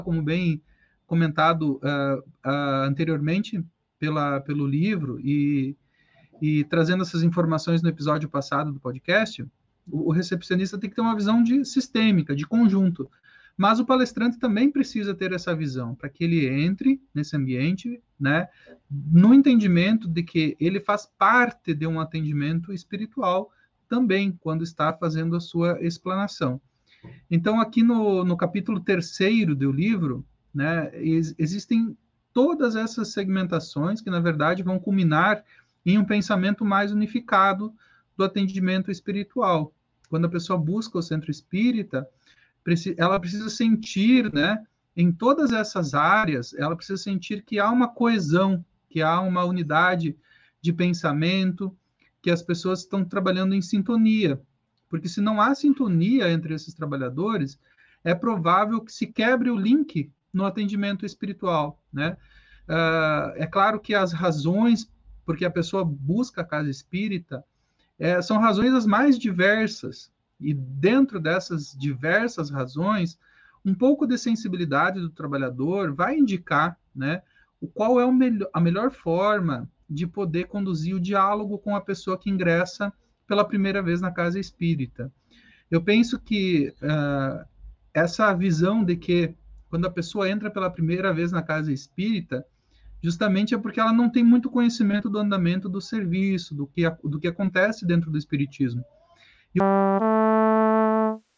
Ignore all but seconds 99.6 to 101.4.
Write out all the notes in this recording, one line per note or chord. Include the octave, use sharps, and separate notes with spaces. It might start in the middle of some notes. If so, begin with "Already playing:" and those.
Already playing: G3
A3